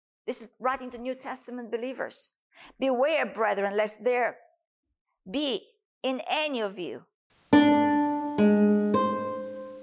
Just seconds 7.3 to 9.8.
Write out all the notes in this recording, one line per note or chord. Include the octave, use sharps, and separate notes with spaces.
D4
G#3
C5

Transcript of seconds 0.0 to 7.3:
This is writing to New Testament believers. Beware, brethren, lest there be in any of you